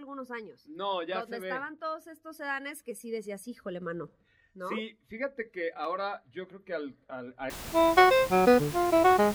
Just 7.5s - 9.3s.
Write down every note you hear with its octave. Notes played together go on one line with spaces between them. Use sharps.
E4
F#4
C5
F#3
B3
D3
F4
E4
F#4
G#3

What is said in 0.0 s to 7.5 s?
algunos años. No, ya donde estaban todos estos sedanes que sí decías, híjole, mano. ¿No? Sí, fíjate que ahora yo creo que a